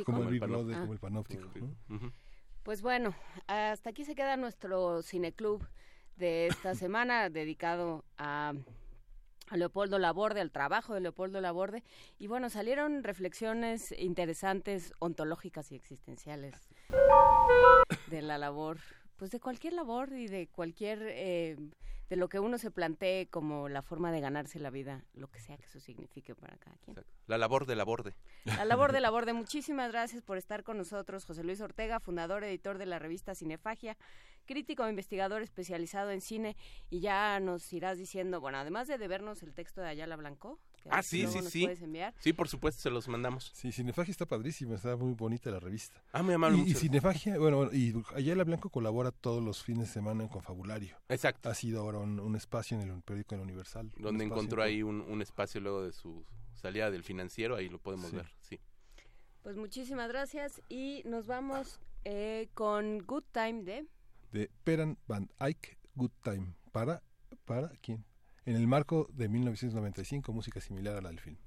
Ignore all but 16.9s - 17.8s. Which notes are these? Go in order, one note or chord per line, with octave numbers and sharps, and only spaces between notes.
C5 C#5
A5 A#5 D6
B4
C5 B5 E6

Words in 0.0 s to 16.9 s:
panóptico. Como el Big Brother, Ah. como el panóptico, ¿no? Ujú. Pues bueno, hasta aquí se queda nuestro cineclub de esta semana dedicado a, a Leopoldo Laborde, al trabajo de Leopoldo Laborde. Y bueno, salieron reflexiones interesantes, ontológicas y existenciales